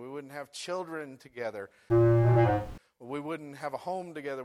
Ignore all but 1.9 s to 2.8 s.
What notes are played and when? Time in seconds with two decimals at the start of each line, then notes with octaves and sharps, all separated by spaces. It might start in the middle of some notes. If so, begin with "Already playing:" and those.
Already playing: A#2
2.23 B2
2.35 A#2
2.45 G#2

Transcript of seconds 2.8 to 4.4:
We wouldn't have a home together.